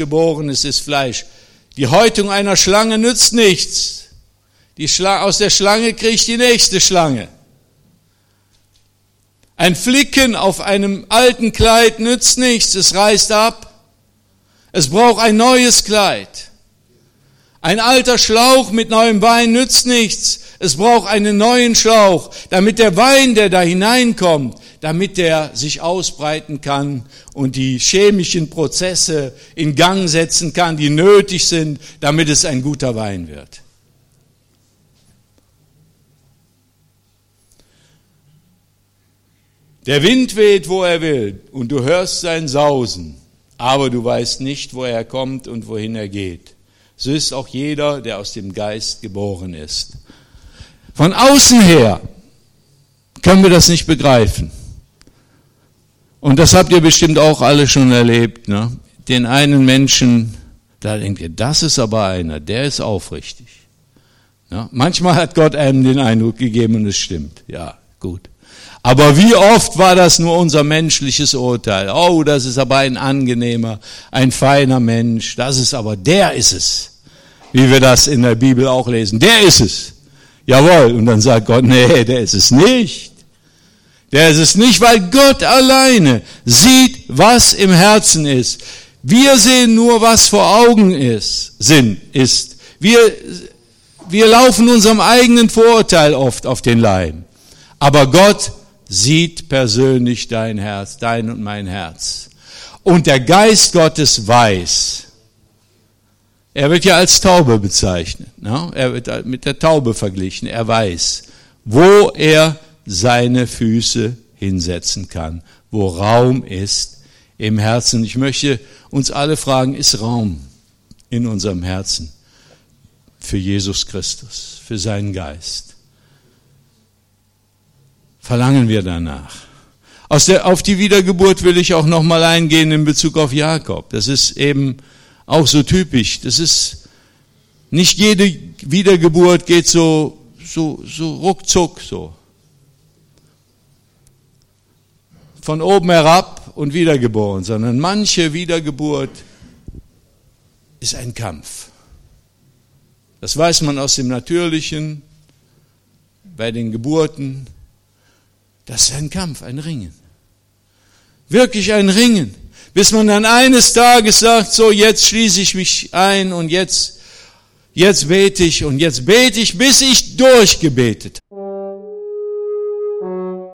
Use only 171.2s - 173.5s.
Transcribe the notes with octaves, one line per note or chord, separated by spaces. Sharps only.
G3
G#4
F#3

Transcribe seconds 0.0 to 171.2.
geboren ist, ist Fleisch. Die Häutung einer Schlange nützt nichts. Die aus der Schlange kriegt die nächste Schlange. Ein Flicken auf einem alten Kleid nützt nichts, es reißt ab. Es braucht ein neues Kleid. Ein alter Schlauch mit neuem Wein nützt nichts. Es braucht einen neuen Schlauch, damit der Wein, der da hineinkommt, damit der sich ausbreiten kann und die chemischen Prozesse in Gang setzen kann, die nötig sind, damit es ein guter Wein wird. Der Wind weht, wo er will, und du hörst sein Sausen, aber du weißt nicht, wo er kommt und wohin er geht. So ist auch jeder, der aus dem Geist geboren ist. Von außen her können wir das nicht begreifen. Und das habt ihr bestimmt auch alle schon erlebt. Ne? Den einen Menschen, da denkt ihr, das ist aber einer, der ist aufrichtig. Ja? Manchmal hat Gott einem den Eindruck gegeben und es stimmt. Ja, gut. Aber wie oft war das nur unser menschliches Urteil? Oh, das ist aber ein angenehmer, ein feiner Mensch. Das ist aber, der ist es. Wie wir das in der Bibel auch lesen. Der ist es. Jawohl. Und dann sagt Gott, nee, der ist es nicht. Der ist es nicht, weil Gott alleine sieht, was im Herzen ist. Wir sehen nur, was vor Augen ist, Sinn ist. Wir, wir laufen unserem eigenen Vorurteil oft auf den Leim. Aber Gott sieht persönlich dein Herz, dein und mein Herz. Und der Geist Gottes weiß. Er wird ja als Taube bezeichnet. Ne? Er wird mit der Taube verglichen. Er weiß, wo er seine Füße hinsetzen kann, wo Raum ist im Herzen. Ich möchte uns alle fragen, ist Raum in unserem Herzen für Jesus Christus, für seinen Geist. Verlangen wir danach. Aus der, auf die Wiedergeburt will ich auch nochmal eingehen in Bezug auf Jakob. Das ist eben auch so typisch. Das ist, nicht jede Wiedergeburt geht so, so, so ruckzuck so. Von oben herab und wiedergeboren, sondern manche Wiedergeburt ist ein Kampf. Das weiß man aus dem Natürlichen, bei den Geburten. Das ist ein Kampf, ein Ringen. Wirklich ein Ringen. Bis man dann eines Tages sagt, so jetzt schließe ich mich ein und jetzt, jetzt bete ich und jetzt bete ich, bis ich durchgebetet